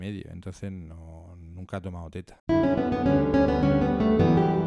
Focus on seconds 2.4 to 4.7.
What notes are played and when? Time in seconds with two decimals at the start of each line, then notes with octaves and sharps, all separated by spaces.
2.49 F#2 D3 G3 E4
2.63 C#4
2.77 B3
2.92 B3
3.06 D2 D3 G3 C#4
3.34 C#4
3.48 B3
3.62 D2 D3 G3 C#4
3.81 B3
4.00 A3
4.19 F#2 E3 G3 B3
4.37 G4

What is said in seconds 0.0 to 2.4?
medio, entonces no, nunca ha tomado teta.